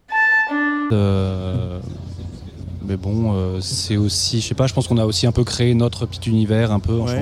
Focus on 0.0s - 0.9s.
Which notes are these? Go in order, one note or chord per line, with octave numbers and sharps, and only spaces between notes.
A5
D4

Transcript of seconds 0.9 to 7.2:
euh, mais bon, euh, c'est aussi, je sais pas, je pense qu'on a aussi un peu créé notre petit univers, un peu en- Ouais.